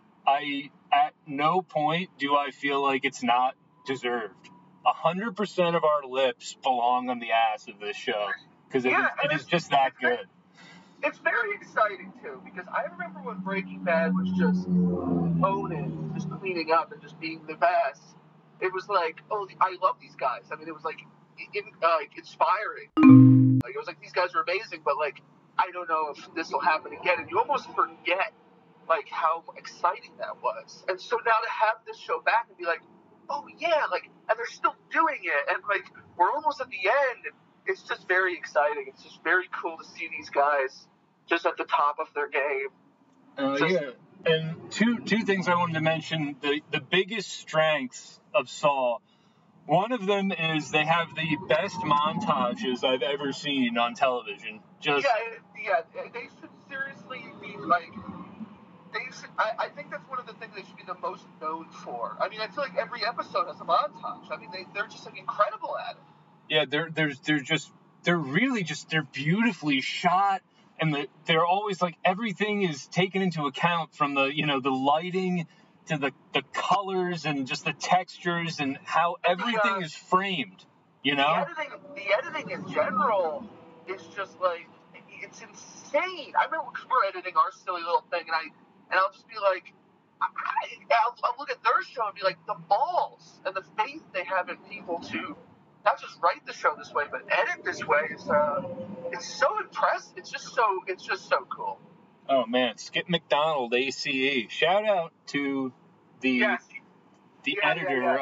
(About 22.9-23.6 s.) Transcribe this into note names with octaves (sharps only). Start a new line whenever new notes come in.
D#4
C4
B2